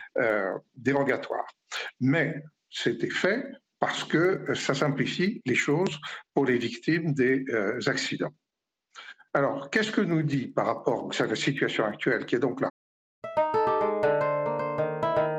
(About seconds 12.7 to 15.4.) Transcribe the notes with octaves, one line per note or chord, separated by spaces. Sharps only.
E5
D#4
A4
G4
G#3
D3
C5
A#3
C5
D#3
E4
D#3